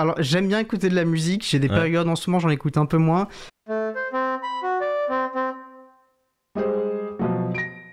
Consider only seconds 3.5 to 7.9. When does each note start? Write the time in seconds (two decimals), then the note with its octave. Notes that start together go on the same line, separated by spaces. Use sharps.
3.69 A3
3.95 C5
4.13 C4
4.43 B5
4.63 F#4
4.81 D5
5.09 C4
5.35 C4
6.55 G3 G#3 G#4 C5
7.19 B2 F3 F#3
7.54 A#6 D7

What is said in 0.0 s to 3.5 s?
Alors j'aime bien écouter de la musique. J'ai des Ouais. périodes en ce moment, j'en écoute un peu moins.